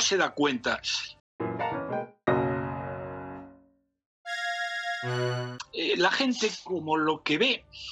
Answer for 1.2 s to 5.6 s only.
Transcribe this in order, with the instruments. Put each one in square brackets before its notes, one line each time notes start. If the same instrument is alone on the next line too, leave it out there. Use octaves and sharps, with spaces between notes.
[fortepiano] F#2 A#2 E3
A#4 D5 F5 F#5 A5 A#5
E2 C#4
B2 G#3 A#3 G5
[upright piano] F#1 B1 F#2 F#4 D#6 A#6
[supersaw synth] F5 G#6 A#6
B2 F#6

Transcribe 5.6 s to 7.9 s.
la gente como lo que ve